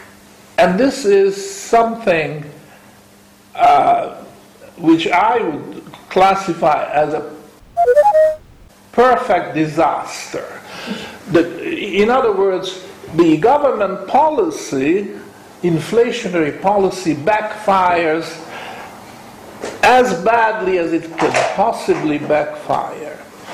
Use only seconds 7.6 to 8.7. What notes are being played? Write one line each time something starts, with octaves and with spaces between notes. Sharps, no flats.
F5
B4
D5
G#5
D#5